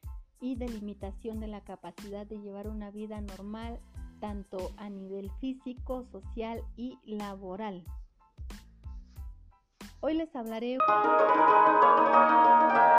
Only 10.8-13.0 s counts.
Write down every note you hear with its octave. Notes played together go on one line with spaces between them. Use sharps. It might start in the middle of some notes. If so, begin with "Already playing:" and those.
Already playing: D#5
G#3 G#4
D#4 A#4
G#3 C#5
B4
D#4 A#4
G#3 B4
D#4
A#3 C#5
D#4
C#5
A#3 D#5
D#4
A#3
D#4
G5
A#3 E5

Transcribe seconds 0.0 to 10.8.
y de limitación de la capacidad de llevar una vida normal tanto a nivel físico, social y laboral. Hoy les hablaré